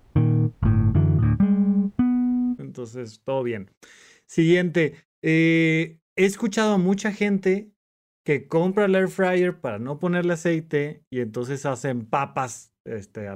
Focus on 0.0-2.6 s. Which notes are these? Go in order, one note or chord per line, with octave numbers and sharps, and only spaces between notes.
A#2 D#3
G1 A2
F#2 D3 E3 F#3
D2 A2
G3 G#3
B3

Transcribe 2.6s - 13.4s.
Entonces, todo bien. Siguiente, eh, he escuchado a mucha gente que compra el air fryer para no ponerle aceite y entonces hacen papas este, a